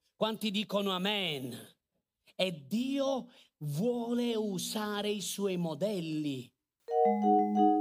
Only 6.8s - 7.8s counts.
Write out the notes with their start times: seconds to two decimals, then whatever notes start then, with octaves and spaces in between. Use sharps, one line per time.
6.88 A#4 D#5 F#5
7.05 G#3
7.22 D#4 G#4 F#5
7.39 G#3
7.55 D#4 G#4 F#5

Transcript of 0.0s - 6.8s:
Quanti dicono amen? E Dio vuole usare i suoi modelli